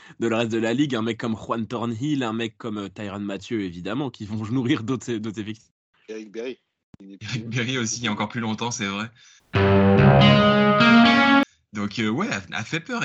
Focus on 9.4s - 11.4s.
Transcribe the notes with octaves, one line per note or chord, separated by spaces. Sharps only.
G2
C#2
G#3
A#3
C#4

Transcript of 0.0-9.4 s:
de le reste de la ligue, un mec comme Juan Thornhill, un mec comme euh, Tyron Mathieu, évidemment, qui vont nourrir d'autres effectifs. Eric Berry. Eric Berry aussi, il y a encore plus longtemps, c'est vrai.